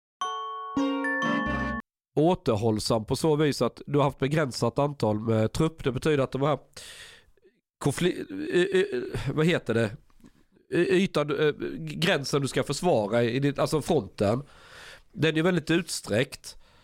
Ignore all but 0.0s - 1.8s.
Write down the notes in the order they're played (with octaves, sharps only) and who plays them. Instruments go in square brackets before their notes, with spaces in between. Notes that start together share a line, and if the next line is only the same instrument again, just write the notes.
[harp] A4 F#5 [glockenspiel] C#6
[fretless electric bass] C#4 [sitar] A#4 C5
[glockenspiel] A6
[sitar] C#3 E3 [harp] G#3 A#3 [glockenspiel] C#6
[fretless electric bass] C2 [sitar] C3 D4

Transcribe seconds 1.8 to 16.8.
återhållsam på så vis att du har haft begränsat antal med trupp. Det betyder att de här konflikt, eh, eh, eh, vad heter det, ytan, gränsen du ska försvara, i ditt, alltså fronten, den är väldigt utsträckt.